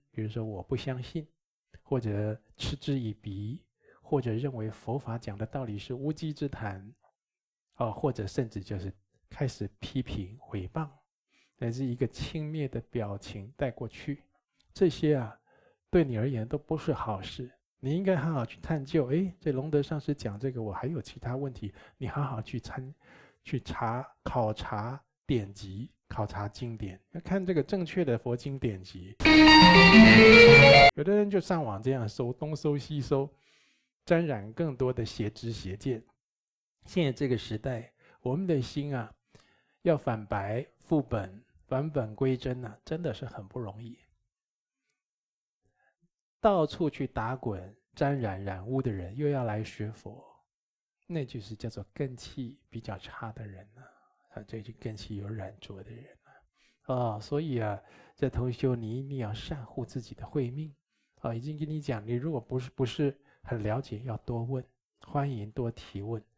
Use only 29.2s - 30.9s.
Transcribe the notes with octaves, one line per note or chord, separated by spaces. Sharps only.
D#4
A#5
F3
G4
A3
A2
A4
A#4
C#3
C#5
F5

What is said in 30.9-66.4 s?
有的人就上网这样搜，东搜西搜，沾染更多的邪知邪见。现在这个时代，我们的心啊。要返白复本，返本归真呢、真的是很不容易。到处去打滚、沾染染污的人，又要来学佛，那就是叫做根气比较差的人呢、啊。这就根气有染浊的人了、啊。所以啊，这同修你一定要善护自己的慧命。啊、已经跟你讲，你如果不是不是很了解，要多问，欢迎多提问，